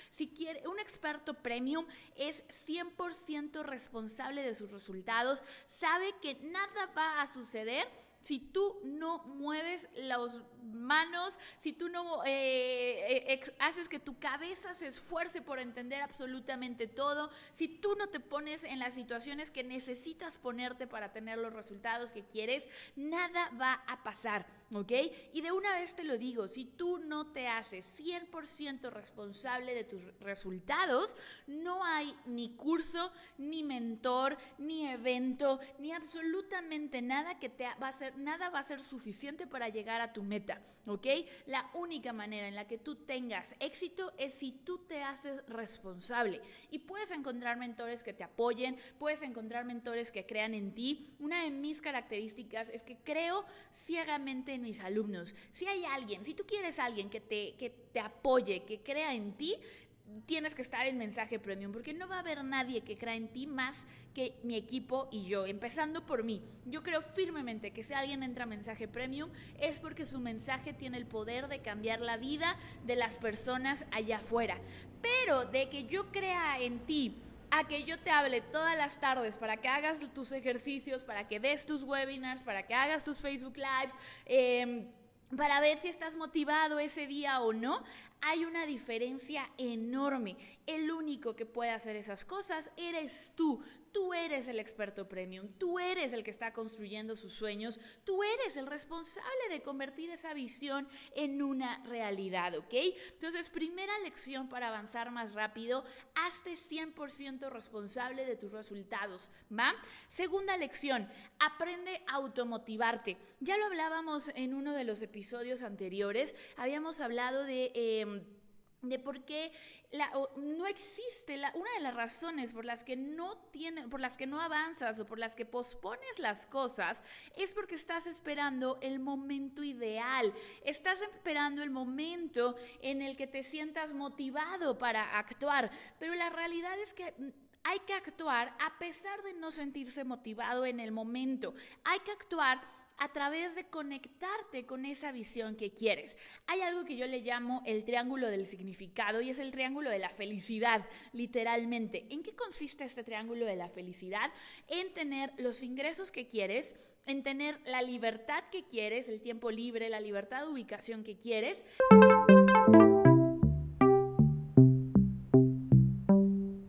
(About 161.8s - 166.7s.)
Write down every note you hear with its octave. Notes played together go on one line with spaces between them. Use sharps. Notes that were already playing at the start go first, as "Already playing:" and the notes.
Already playing: C5
G2 A4
C5
A4
G3 C5
C5
A4
A2
E4
G4
C3 E4
D2
C3 G4
D2
C3
C2
C3
C2
G3